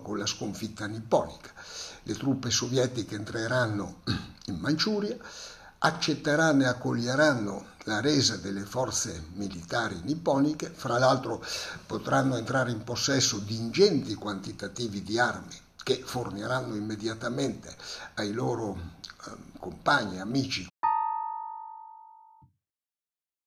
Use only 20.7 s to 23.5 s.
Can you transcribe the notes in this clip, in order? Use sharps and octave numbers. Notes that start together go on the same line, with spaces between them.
A5 A#5 D#6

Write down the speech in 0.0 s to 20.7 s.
con la sconfitta nipponica. Le truppe sovietiche entreranno in Manciuria, accetteranno e accoglieranno la resa delle forze militari nipponiche, fra l'altro potranno entrare in possesso di ingenti quantitativi di armi che forniranno immediatamente ai loro eh, compagni, amici